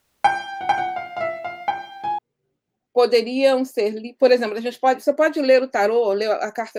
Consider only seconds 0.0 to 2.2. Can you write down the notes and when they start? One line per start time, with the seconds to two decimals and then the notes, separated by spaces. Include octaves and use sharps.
0.24 G5
0.61 F#5
0.69 G5
0.78 F#5
0.96 F5
1.17 F5
1.21 E5
1.44 F5
1.68 G5
2.04 G#5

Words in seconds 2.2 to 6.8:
poderiam ser, por exemplo, a gente pode, você pode ler o tarô, ler a carta